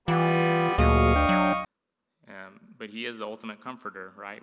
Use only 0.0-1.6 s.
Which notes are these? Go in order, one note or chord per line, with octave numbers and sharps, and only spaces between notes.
E3 G3 B3 F4
D2 A#2 F#3 G#4 D#5 F5 C#6
D4 G5
F#3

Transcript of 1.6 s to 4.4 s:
Um, but he is the ultimate comforter, right?